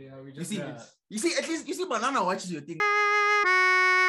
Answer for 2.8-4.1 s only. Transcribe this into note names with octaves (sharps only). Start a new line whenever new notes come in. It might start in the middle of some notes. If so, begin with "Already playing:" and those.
Already playing: G#4
F#4